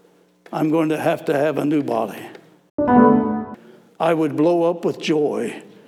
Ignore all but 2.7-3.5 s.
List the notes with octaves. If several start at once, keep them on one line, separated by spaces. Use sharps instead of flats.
D4
B3
A3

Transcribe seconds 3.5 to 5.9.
I would blow up with joy